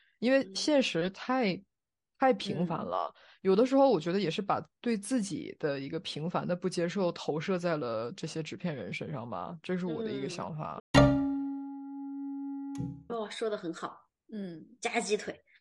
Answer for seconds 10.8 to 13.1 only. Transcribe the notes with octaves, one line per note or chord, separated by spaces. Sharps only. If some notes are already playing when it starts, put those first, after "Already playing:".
C#4 D5 F5 A#5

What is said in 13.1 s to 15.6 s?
哦，说的很好，嗯，夹鸡腿。